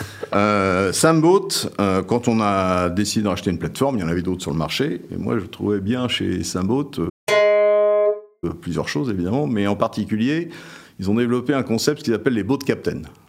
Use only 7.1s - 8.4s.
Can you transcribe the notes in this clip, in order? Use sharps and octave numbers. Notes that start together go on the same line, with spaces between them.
G#3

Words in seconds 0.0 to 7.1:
euh, Samboat, euh, quand on a décidé d'acheter une plateforme, il y en avait d'autres sur le marché, et moi je trouvais bien chez Samboat